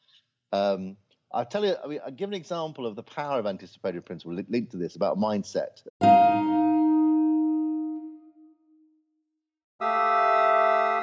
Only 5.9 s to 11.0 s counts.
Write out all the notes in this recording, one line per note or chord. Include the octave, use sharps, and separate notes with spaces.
D#4 F5
A3 G4 E5 F5 D#6 E6